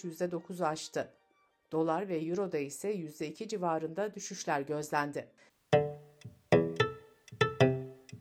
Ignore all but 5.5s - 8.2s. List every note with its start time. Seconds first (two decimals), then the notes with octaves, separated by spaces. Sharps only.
5.73 D3
6.53 E2
6.80 A4
7.41 A4
7.61 C3